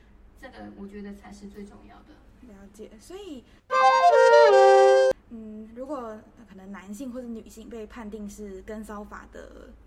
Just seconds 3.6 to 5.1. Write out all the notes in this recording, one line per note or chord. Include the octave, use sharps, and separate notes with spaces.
C5 D6
G5
A#5
F5
A#4 C5 D5
D5
G4 C5